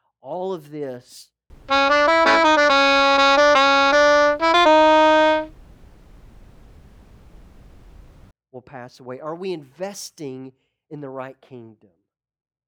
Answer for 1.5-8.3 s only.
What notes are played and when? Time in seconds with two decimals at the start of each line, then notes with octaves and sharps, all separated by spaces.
1.71 C#4
1.90 D4
2.07 E4
2.26 A3 C#4 E4
2.44 D#4
2.57 D4
2.69 C#4
3.18 C#4
3.37 D4
3.55 C#4
3.92 D4
4.42 E4
4.54 F4
4.66 D#4